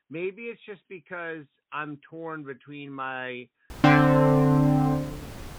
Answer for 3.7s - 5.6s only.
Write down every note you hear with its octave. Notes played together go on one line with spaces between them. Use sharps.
D3 C4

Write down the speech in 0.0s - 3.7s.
Maybe it's just because I'm torn between my